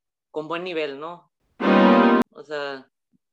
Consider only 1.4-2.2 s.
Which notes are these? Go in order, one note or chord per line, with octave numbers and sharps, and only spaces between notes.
G3 A#3 B3 C#4 D#4 F4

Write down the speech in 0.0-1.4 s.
con buen nivel, ¿no?